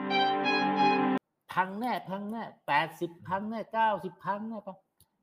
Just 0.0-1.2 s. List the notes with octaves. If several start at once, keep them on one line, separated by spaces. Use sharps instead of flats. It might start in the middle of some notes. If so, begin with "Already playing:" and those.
Already playing: D3 G3 C4
G5
G#5
G#5